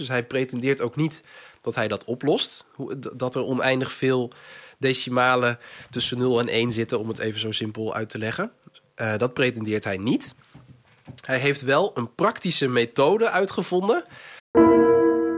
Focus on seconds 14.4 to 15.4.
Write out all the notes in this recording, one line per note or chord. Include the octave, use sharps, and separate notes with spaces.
A#3 E4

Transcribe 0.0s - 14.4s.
Dus hij pretendeert ook niet dat hij dat oplost. Dat er oneindig veel decimalen tussen 0 en 1 zitten, om het even zo simpel uit te leggen. Eh, dat pretendeert hij niet. Hij heeft wel een praktische methode uitgevonden